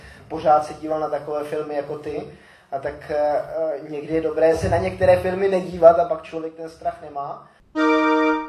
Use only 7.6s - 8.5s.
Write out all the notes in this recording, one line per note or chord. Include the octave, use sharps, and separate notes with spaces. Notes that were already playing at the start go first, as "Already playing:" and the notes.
D#4 A#4 D6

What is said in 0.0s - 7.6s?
pořád se díval na takové filmy jako ty. A tak někdy je dobré se na některé filmy nedívat a pak člověk ten strach nemá.